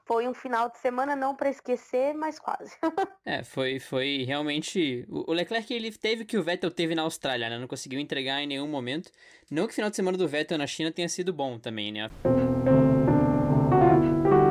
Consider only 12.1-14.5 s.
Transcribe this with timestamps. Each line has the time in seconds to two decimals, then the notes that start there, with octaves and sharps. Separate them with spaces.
12.25 E1 C4
12.66 D2 C3 C4
13.07 E1 D4
13.49 D2 C3
13.72 F#4
13.81 F4
13.90 G1 E4
14.25 G4
14.31 D3 G3 F#4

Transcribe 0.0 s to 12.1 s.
Foi um final de semana não para esquecer, mas quase. é, foi, foi realmente... O Leclerc, ele teve o que o Vettel teve na Austrália, né? Não conseguiu entregar em nenhum momento. Não que o final de semana do Vettel na China tenha sido bom também, né?